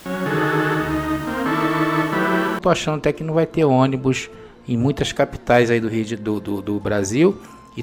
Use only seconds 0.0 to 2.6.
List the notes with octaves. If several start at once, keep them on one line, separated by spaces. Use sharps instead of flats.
F#3 C#4
D3 D#3 F#4 G#4 A4
D2 D#4
A#3 C4
D#3 D4 E4 A4 C#6
F#3 A3 E4 G4 B4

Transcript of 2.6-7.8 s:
tô achando até que não vai ter ônibus em muitas capitais aí do Rio de, do, do, do Brasil. E